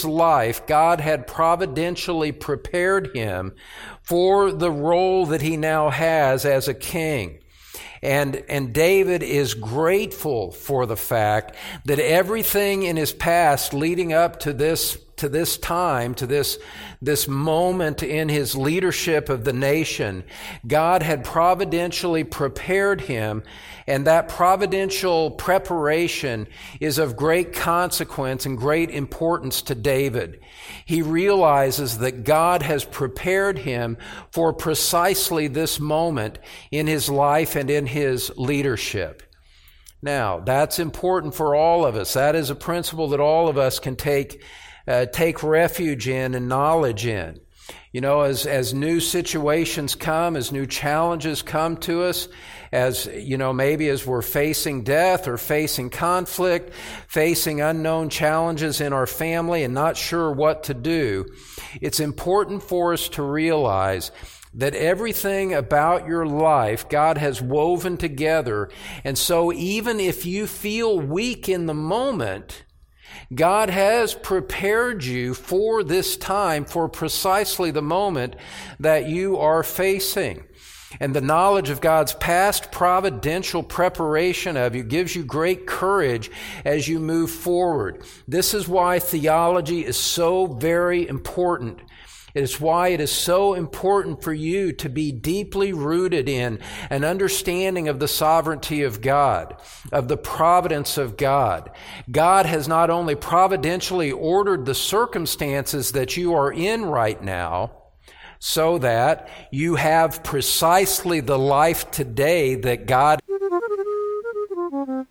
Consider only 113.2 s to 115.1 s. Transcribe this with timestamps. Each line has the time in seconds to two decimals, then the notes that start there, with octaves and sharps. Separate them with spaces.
113.29 G4
113.40 G4
113.50 F4
113.61 A#4
113.69 G#4
113.77 G4
113.85 G#4
114.23 A#4
114.34 G#4
114.50 G4
114.55 F4
114.71 C#4
114.87 C4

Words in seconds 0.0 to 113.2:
life, God had providentially prepared him for the role that he now has as a king. And, and David is grateful for the fact that everything in his past leading up to this to this time, to this, this moment in his leadership of the nation, God had providentially prepared him, and that providential preparation is of great consequence and great importance to David. He realizes that God has prepared him for precisely this moment in his life and in his leadership. Now, that's important for all of us. That is a principle that all of us can take uh, take refuge in and knowledge in. You know, as, as new situations come, as new challenges come to us, as, you know, maybe as we're facing death or facing conflict, facing unknown challenges in our family and not sure what to do, it's important for us to realize that everything about your life God has woven together. And so even if you feel weak in the moment, God has prepared you for this time, for precisely the moment that you are facing. And the knowledge of God's past providential preparation of you gives you great courage as you move forward. This is why theology is so very important. It's why it is so important for you to be deeply rooted in an understanding of the sovereignty of God, of the providence of God. God has not only providentially ordered the circumstances that you are in right now, so that you have precisely the life today that God